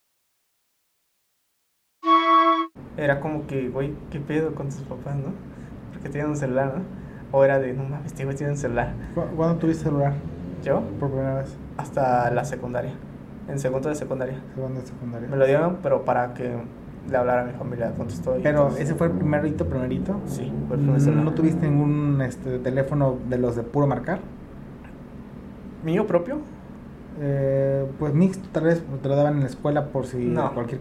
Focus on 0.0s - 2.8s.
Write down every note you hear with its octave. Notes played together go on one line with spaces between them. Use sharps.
E4 C#6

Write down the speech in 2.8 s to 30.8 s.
era como que, güey, ¿qué pedo con tus papás, no? Porque tienen un celular, ¿no? O era de, no mames, este güey tiene un celular. ¿Cu- ¿Cuándo tuviste celular? Yo, Por primera vez. hasta la secundaria, en segundo de secundaria. Segunda de secundaria. Me lo dieron, pero para que le hablara a mi familia cuánto estoy. Pero entonces- ese fue el primerito, primerito. Sí, fue el primer celular. ¿No tuviste ningún este, teléfono de los de puro marcar? ¿Mío propio? Eh, pues mixto, tal vez te lo daban en la escuela por si No, cualquier